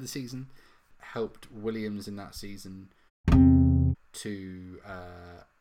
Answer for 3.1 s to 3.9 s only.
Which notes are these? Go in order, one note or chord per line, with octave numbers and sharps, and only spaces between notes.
E2 C3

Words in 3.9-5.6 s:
to uh,